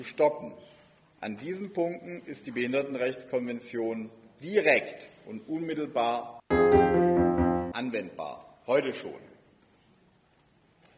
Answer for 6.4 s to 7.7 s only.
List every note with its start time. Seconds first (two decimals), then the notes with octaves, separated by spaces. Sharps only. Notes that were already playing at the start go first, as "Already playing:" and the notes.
6.50 F2 G#4
6.72 F2 G4
6.94 F3
7.17 F2
7.38 F2